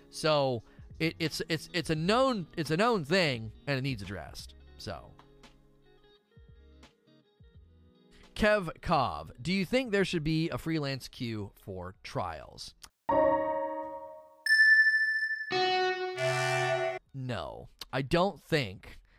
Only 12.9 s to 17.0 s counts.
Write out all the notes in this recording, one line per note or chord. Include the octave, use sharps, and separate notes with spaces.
D#4 C#5 A#5
A6
F#4
C3 D4 F#4 E5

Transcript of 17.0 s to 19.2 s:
No, I don't think